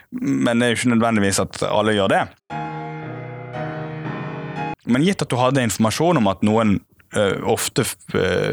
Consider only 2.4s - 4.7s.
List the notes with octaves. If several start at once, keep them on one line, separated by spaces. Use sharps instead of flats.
D#2 D#3 F5 G#5
B1 B2
F1 D#2 D#3 D#5 F#5
F#1 F#2 D#3
D#3 F5 G#5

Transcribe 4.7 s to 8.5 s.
Men gitt at du hadde informasjon om at noen eh, ofte